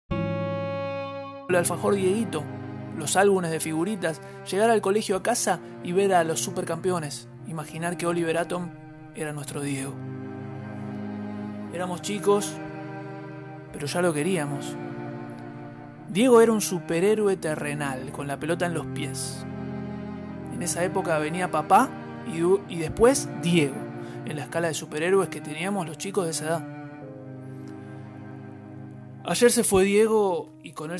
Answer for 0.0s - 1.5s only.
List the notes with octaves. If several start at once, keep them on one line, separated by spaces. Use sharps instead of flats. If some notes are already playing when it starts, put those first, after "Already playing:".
G#2 E3 F3 C#4